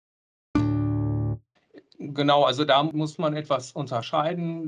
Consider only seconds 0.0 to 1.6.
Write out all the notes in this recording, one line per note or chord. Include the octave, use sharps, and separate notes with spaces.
D2 A2 A3 D4